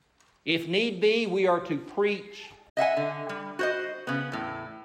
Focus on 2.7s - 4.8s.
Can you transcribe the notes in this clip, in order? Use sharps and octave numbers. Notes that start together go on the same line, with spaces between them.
D#5 E5 F#5 G#5
D3
G3
F#4 C5 D#5
C#3 B3
E2 A2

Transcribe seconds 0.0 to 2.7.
If need be, we are to preach